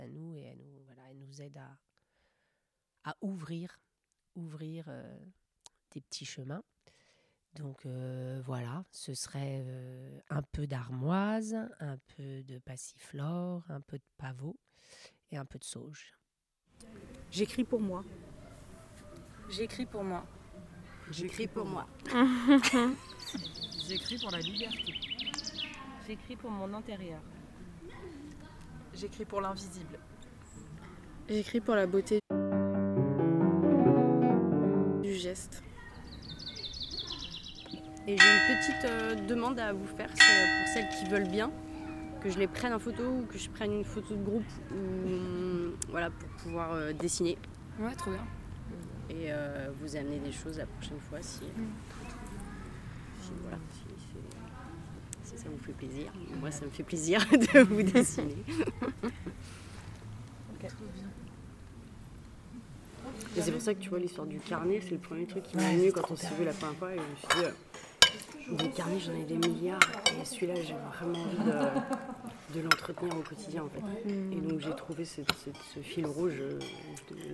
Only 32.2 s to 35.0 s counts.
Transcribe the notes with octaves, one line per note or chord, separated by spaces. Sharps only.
G2 D4
G2
G2
C#3
E3
F#2
E3 D4
C#4
B3
C#3 C#4
B3
E3
B3
F#2 A#3
D3
G3
F#2